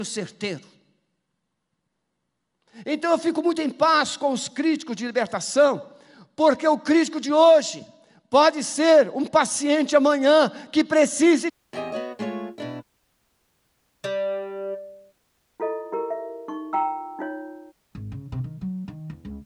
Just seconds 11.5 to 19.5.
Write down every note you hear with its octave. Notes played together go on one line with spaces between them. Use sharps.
E2 C4 G4 D#5 G#5
B3 F#4 C#5 D#5
G#3 A3 F4 C#5
B2 D4 E4
G3
E4 F4 A4 D#5
E4 G4 A#4
E5
D#4 C#6
F4 G5 A#5 E6
D#4 F4 C#5
G#1
C#3
C3
D#3
F#3
D#3
E2
C#2